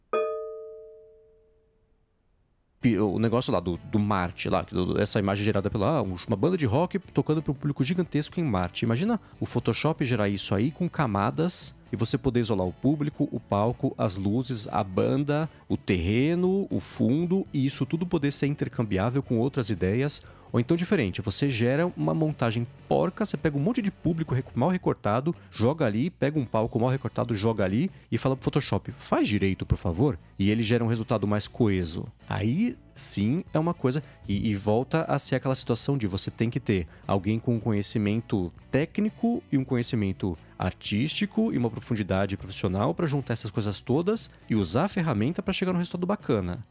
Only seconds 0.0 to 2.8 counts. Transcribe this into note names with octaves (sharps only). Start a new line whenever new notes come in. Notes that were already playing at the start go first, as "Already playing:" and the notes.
A4 D#5